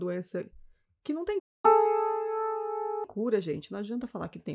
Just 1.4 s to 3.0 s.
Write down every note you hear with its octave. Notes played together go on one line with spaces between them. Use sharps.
G#4 A4